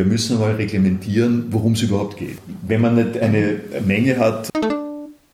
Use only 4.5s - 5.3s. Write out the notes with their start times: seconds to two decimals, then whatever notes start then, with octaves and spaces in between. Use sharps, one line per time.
4.55 D#4
4.62 A3
4.70 D4